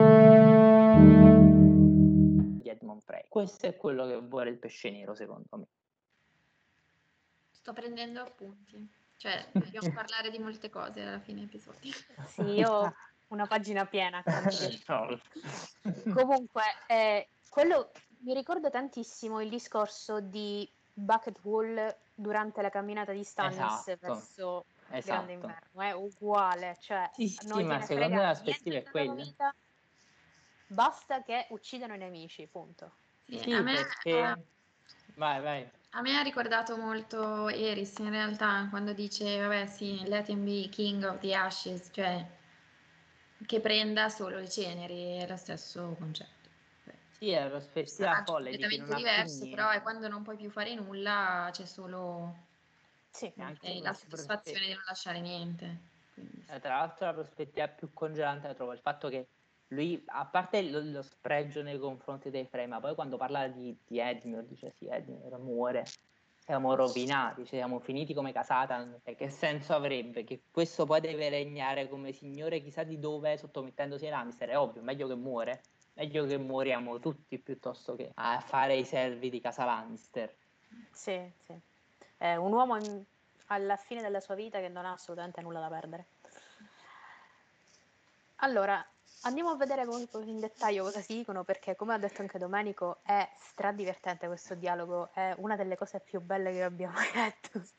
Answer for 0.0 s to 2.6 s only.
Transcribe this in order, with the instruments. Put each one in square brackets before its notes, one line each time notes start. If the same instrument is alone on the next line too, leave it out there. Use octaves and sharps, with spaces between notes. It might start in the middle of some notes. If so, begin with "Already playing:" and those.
Already playing: [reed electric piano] C3 D#3 G3 [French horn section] A3
[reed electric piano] E2 D#3 G3 D#4